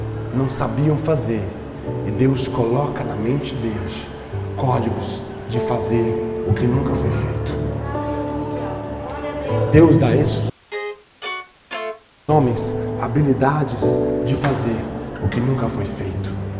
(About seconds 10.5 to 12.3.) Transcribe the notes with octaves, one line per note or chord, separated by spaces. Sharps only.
G#4 C5 D#5
F#4 B4 D5 F#5
A3 C#4 F4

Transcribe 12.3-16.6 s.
homens habilidades de fazer o que nunca foi feito.